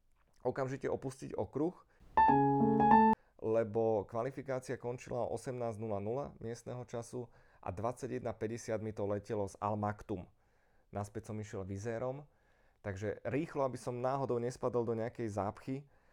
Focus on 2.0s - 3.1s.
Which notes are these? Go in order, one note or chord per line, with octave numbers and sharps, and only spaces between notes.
A5
C#3 G#5
A3
G#5
A3 A5